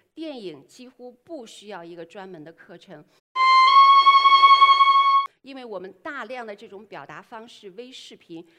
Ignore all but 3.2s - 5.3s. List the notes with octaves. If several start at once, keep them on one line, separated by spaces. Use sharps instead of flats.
C6
C#6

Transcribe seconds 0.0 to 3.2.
电影几乎不需要一个专门的课程，